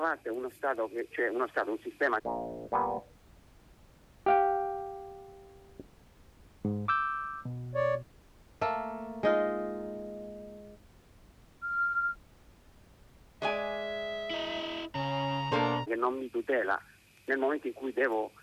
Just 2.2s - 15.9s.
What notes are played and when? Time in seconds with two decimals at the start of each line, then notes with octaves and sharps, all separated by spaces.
2.25 A#1 A#2
2.72 A#2 G3 B3 G#5
4.26 G4 F5 G5
6.65 G#2
6.88 D6 E6 G6
7.45 B2
7.75 C#5 D5
8.61 A3 A#3 A4
9.23 G#3 D#4 F4
11.63 F6
13.42 G#3 D5 E5 G#5
14.30 E4 D#5
14.95 C#3 C#4 A#5
15.52 B2 A#3 D4 A4 C5